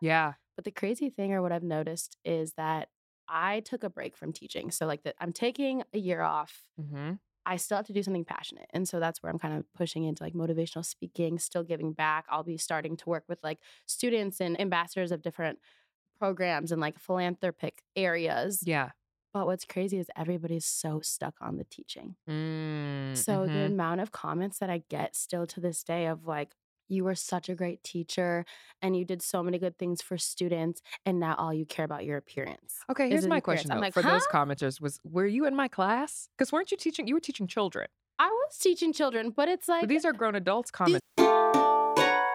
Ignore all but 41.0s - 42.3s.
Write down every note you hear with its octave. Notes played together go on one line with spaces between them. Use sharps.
A3 F4 G4
D4
B4 C#5 F#5 A#5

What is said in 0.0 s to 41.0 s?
Yeah. But the crazy thing, or what I've noticed, is that I took a break from teaching. So like that, I'm taking a year off. Mm-hmm. I still have to do something passionate. And so that's where I'm kind of pushing into like motivational speaking, still giving back. I'll be starting to work with like students and ambassadors of different programs and like philanthropic areas. Yeah. But what's crazy is everybody's so stuck on the teaching. Mm, So the mhm. amount of comments that I get still to this day of like, you were such a great teacher and you did so many good things for students, and now all you care about your appearance. Okay, here's my question though, like, for those commenters was were you in my class? Because weren't you teaching you were teaching children. I was teaching children, but it's like But these are grown adults commenting.